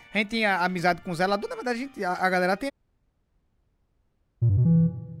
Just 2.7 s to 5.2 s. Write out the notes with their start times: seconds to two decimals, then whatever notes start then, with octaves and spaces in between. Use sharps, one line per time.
4.42 A#2
4.49 G2
4.57 B2
4.65 E3